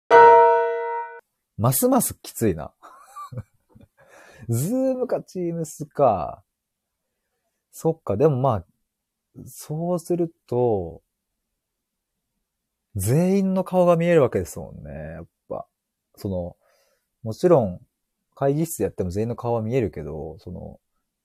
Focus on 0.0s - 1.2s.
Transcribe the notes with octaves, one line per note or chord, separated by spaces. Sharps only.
A#4 E5 F#6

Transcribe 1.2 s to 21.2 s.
ますますきついな。Zoom か Teams か。そっか、でもまあ、そうすると、全員の顔が見えるわけですもんね。やっぱ。その、もちろん、会議室やっても全員の顔は見えるけど、その、